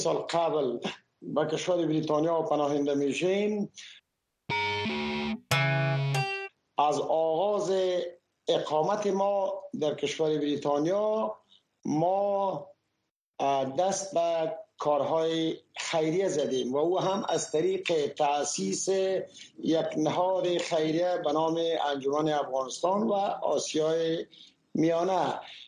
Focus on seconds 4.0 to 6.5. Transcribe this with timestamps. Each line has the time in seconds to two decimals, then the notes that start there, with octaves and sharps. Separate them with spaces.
4.50 G#4 A#5
4.85 A3 F#4
5.51 C#3 E3
6.15 G4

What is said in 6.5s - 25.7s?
از آغاز اقامت ما در کشور بریتانیا ما دست به کارهای خیریه زدیم و او هم از طریق تأسیس یک نهاد خیریه به نام انجمن افغانستان و آسیای میانه